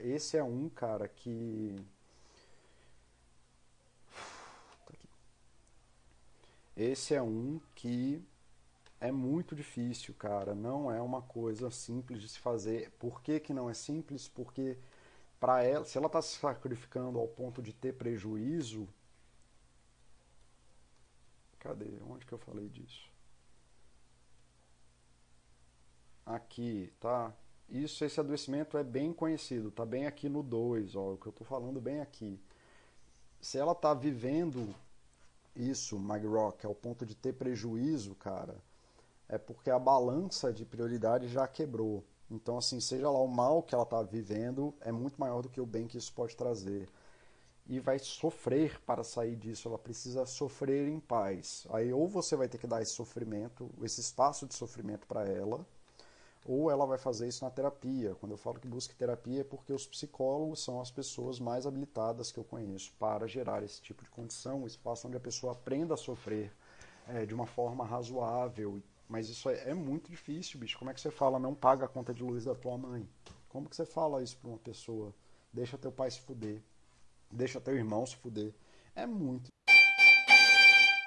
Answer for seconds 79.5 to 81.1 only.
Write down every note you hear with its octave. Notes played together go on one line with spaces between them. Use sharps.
G5
G5
G5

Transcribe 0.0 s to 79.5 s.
Esse é um, cara, que. Tá Esse é um que é muito difícil, cara. Não é uma coisa simples de se fazer. Por que, que não é simples? Porque para ela, se ela está se sacrificando ao ponto de ter prejuízo. Cadê? Onde que eu falei disso? Aqui, tá? Isso, esse adoecimento é bem conhecido, está bem aqui no 2, o que eu estou falando bem aqui. Se ela está vivendo isso, Rock, ao ponto de ter prejuízo, cara, é porque a balança de prioridade já quebrou. Então, assim, seja lá o mal que ela está vivendo, é muito maior do que o bem que isso pode trazer. E vai sofrer para sair disso, ela precisa sofrer em paz. Aí, ou você vai ter que dar esse sofrimento, esse espaço de sofrimento para ela, ou ela vai fazer isso na terapia. Quando eu falo que busque terapia é porque os psicólogos são as pessoas mais habilitadas que eu conheço para gerar esse tipo de condição, um espaço onde a pessoa aprenda a sofrer é, de uma forma razoável. Mas isso é, é, muito difícil, bicho. Como é que você fala não paga a conta de luz da tua mãe? Como que você fala isso para uma pessoa? Deixa teu pai se fuder. Deixa teu irmão se fuder. É muito